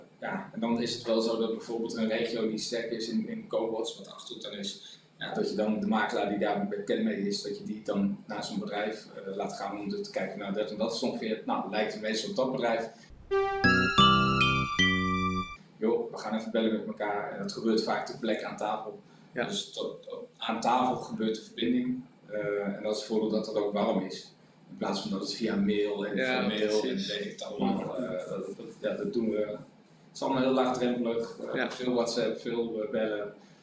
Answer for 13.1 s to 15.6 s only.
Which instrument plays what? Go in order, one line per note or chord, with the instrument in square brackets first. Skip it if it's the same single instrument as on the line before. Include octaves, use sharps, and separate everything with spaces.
[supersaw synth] G4
[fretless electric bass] F#2 B2 [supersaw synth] E6 F6 [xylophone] G#6
[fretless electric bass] C2 E3 G3 [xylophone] D6 F#7
[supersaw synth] D6 [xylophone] D#7 G7
[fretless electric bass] F#2 [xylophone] B6 G7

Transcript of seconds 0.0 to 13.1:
ja, en dan is het wel zo dat bijvoorbeeld een regio die sterk is in, in cobots, wat Achterhoek dan is, ja, dat je dan de makelaar die daar bekend mee is, dat je die dan naar zo'n bedrijf uh, laat gaan om te kijken naar dat en dat is ongeveer, nou lijkt het meestal op dat bedrijf,